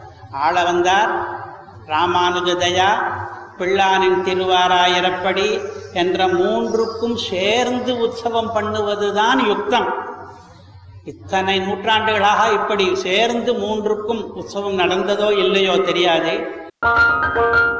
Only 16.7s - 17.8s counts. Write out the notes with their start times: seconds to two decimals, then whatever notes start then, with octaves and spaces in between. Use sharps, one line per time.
16.83 A#4 F5 A#5 D6 F6
16.96 F6
17.09 D#6
17.23 G6
17.35 A#4 F5 A#5 D6 G6
17.53 F6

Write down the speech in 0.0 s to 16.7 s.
ஆளவந்தார் ராமானுஜதயா பிள்ளானின் திருவாராயிரப்படி என்ற மூன்றுக்கும் சேர்ந்து உற்சவம் பண்ணுவதுதான் யுக்தம். இத்தனை நூற்றாண்டுகளாக இப்படி சேர்ந்து மூன்றுக்கும் உற்சவம் நடந்ததோ இல்லையோ தெரியாது.